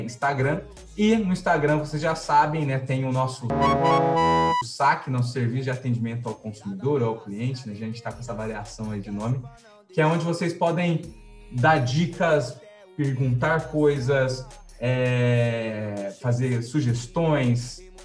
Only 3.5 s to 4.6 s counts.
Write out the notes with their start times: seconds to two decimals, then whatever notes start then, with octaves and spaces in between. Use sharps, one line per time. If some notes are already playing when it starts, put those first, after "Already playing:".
Already playing: D#2 C#3
3.61 B5
3.65 C#6
3.77 E3
3.84 B5
3.90 C#6
4.15 E2 B5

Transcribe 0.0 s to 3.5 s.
Instagram. E no Instagram, vocês já sabem, né, tem o nosso